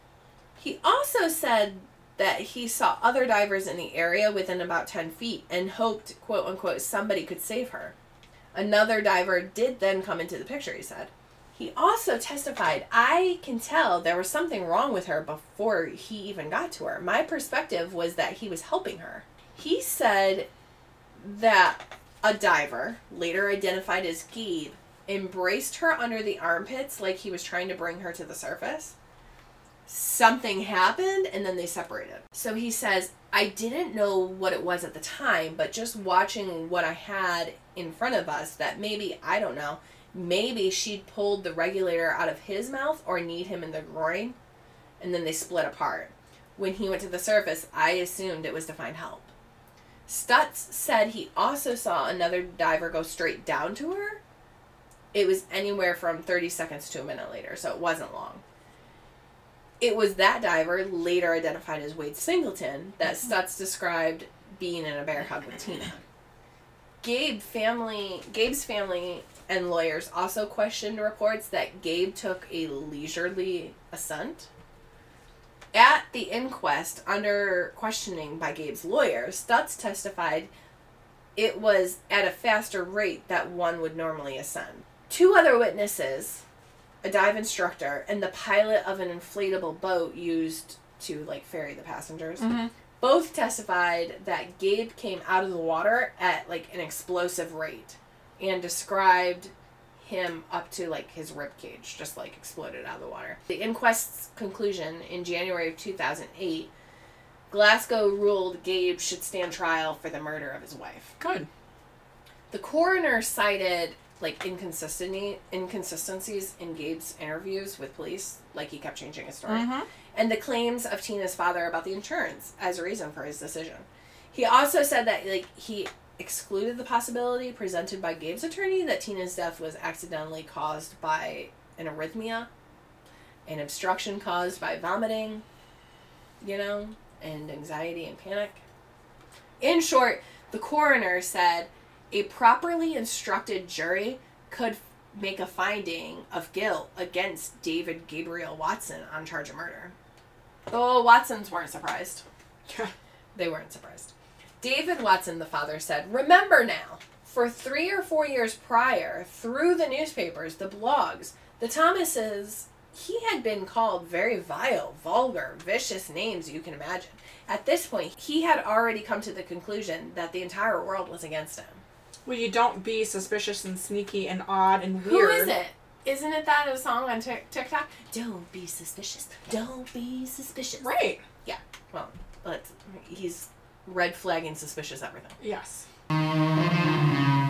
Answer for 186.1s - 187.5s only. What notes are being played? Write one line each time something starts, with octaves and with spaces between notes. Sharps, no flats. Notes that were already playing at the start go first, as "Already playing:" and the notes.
Already playing: D#3
F3
F3
D#3
D3
C#3